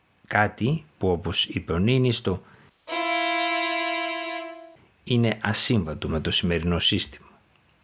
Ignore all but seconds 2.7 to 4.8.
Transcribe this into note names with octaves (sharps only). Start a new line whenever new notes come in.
E4 F4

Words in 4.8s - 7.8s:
είναι ασύμβατο με το σημερινό σύστημα.